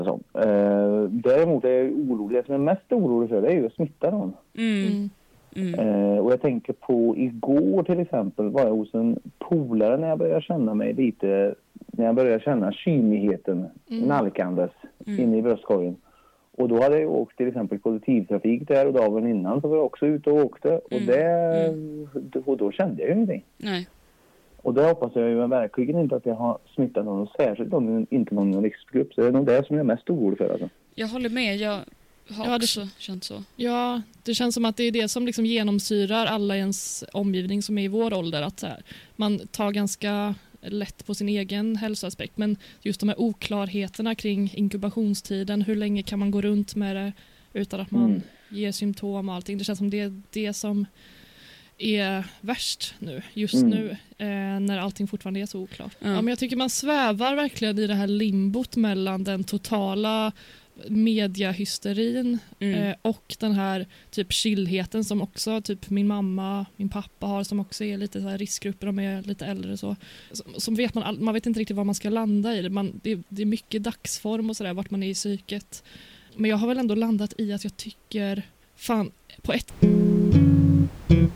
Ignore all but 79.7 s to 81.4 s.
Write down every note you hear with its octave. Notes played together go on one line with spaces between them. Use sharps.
F3 G#3
F#2 D3 E3 C#4
D#2 C#3 E3 F3